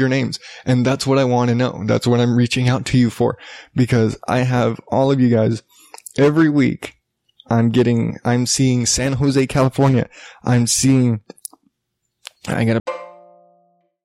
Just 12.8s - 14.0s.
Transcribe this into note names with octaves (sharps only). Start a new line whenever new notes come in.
F3 C5 D5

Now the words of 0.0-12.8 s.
your names. And that's what I want to know. That's what I'm reaching out to you for because I have all of you guys every week I'm getting, I'm seeing San Jose, California. I'm seeing, I gotta